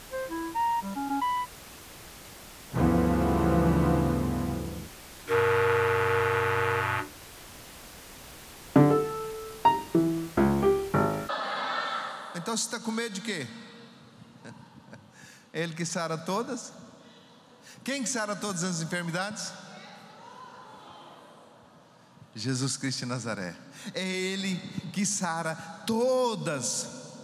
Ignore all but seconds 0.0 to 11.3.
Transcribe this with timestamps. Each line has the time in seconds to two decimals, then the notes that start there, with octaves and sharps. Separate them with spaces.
0.13 C5
0.30 E4
0.55 A#5
0.82 G3
0.95 C#4
1.10 C#4
1.22 B5
2.74 D2 G2 C#3 E3 F3 B3
5.29 G2 B2 A#4
8.76 D3
8.90 A4
9.65 A#5
9.95 E3
10.37 C#2
10.63 G4
10.94 G#1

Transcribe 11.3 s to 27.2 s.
Então você está com medo de quê? Ele que sara todas? Quem que sara todas as enfermidades? Jesus Cristo de Nazaré. É Ele que sara todas,